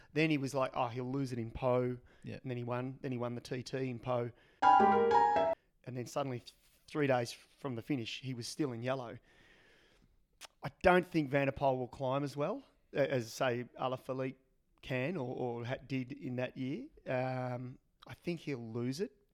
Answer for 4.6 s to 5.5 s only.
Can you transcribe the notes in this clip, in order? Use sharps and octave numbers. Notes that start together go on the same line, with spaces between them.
G5 G#5 B5 F6
G#3 G4
A#4
G#5 A#5
E5